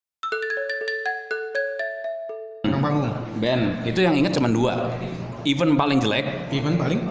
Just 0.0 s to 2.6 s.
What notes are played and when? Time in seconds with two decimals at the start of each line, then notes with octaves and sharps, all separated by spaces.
0.23 E6
0.32 A4 F#6
0.43 A6
0.50 G#6
0.57 C#5
0.70 A6
0.81 A4
0.88 A6
1.06 F#5 G#6
1.31 A4 F#6
1.55 C#5 G#6
1.79 E5 A6
2.04 E5
2.29 A4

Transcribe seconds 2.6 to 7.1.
belakang panggung. band itu yang ingat cuma dua event paling jelek Event paling.